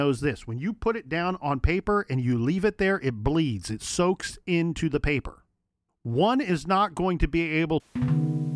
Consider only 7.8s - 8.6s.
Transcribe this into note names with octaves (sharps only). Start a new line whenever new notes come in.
B3
C#3
D#3